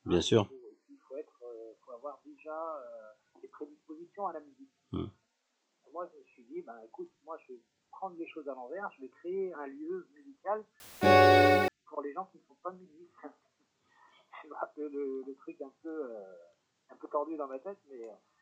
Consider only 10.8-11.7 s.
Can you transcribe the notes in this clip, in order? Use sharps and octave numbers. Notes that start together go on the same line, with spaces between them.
G2 D4 F#4 G#4 C#5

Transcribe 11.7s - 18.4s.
pour les gens qui ne sont pas musiciens. Tu vois, le, le, le truc un peu, euh, un peu tordu dans ma tête, mais euh,